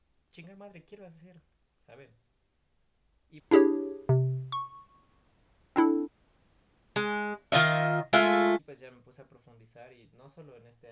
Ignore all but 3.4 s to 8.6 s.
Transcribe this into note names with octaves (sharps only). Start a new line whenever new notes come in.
D4 E4 G4 G#4 C#5
C3
C#6
C4 D4 E4 A4
G#3
D#3 F4 D#5 E5
G#3 A3 F4 E5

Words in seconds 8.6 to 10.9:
pues ya me puse a profundizar y no solo en este